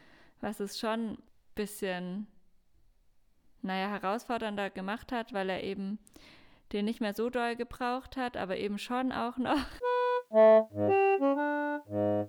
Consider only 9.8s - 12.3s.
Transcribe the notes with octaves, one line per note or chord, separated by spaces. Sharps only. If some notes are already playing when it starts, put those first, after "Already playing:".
B4
A3
G#2
G4
C#4
D4
G#2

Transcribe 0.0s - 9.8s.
was es schon ein bisschen, naja, herausfordernder gemacht hat, weil er eben den nicht mehr so doll gebraucht hat, aber eben schon auch noch.